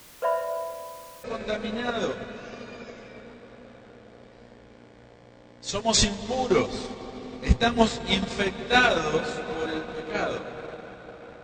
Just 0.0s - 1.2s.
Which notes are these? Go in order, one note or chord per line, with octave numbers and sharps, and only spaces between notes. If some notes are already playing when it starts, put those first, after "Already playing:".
B4 C5 D5 E5 B5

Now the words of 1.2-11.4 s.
contaminado. Somos impuros. Estamos infectados por el pecado.